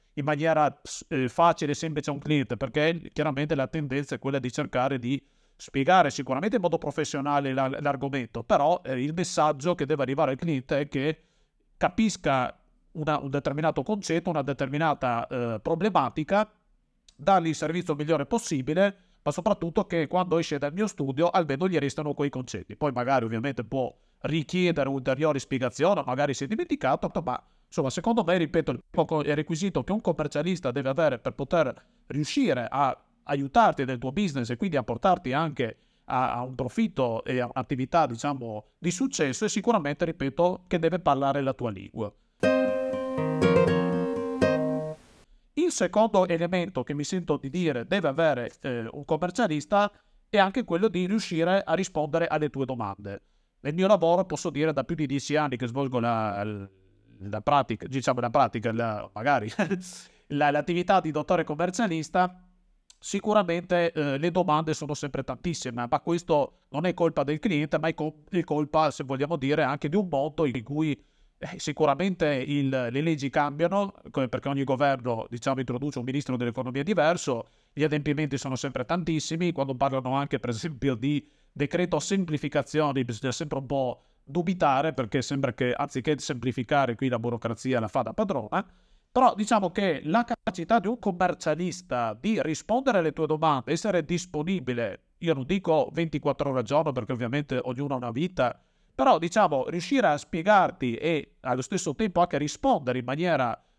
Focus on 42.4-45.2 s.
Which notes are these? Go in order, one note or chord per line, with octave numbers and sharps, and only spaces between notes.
C4 C5 D#5
C4
C4
D#3
F3 A#4 C#5
C5
C4 A#4 C#5
C4
C4
D#3 C5 D#5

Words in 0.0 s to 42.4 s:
in maniera eh, facile e semplice a un cliente, perché chiaramente la tendenza è quella di cercare di spiegare sicuramente in modo professionale l'argomento, però eh, il messaggio che deve arrivare al cliente è che capisca una, un determinato concetto, una determinata eh, problematica, dargli il servizio migliore possibile, ma soprattutto che quando esce dal mio studio almeno gli restano quei concetti. Poi magari ovviamente può richiedere ulteriori spiegazioni, magari si è dimenticato, ma insomma secondo me, ripeto, il requisito che un commercialista deve avere per poter riuscire a aiutarti nel tuo business e quindi a portarti anche a, a un profitto e a un'attività, diciamo, di successo e sicuramente, ripeto, che deve parlare la tua lingua.